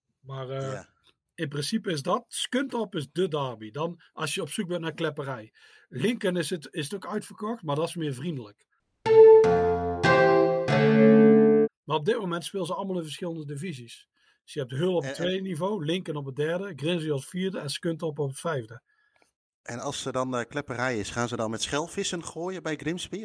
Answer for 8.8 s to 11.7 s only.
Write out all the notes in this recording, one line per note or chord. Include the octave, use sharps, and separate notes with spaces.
A4
F2
E3 G4 C5
D3 A3 C#4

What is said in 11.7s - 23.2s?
Maar op dit moment spelen ze allemaal in verschillende divisies. Dus je hebt Hull op het En- en- tweede niveau, Lincoln op het derde, Grimsby als vierde en Scunthorpe op het vijfde. En als er dan eh, klepperij is, gaan ze dan met schelvissen gooien bij Grimsby?